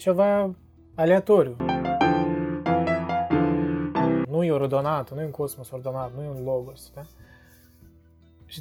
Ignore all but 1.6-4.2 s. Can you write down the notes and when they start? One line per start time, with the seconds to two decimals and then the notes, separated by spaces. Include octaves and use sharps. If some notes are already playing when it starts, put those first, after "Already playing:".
Already playing: D2 C3 F3
1.69 G5
1.85 F5
2.01 E2 D3 F3 G5
2.66 F2 E3 F5
2.87 E5
3.09 F5
3.30 E2 D3 F3 F5
3.95 C2 C3 E3 A5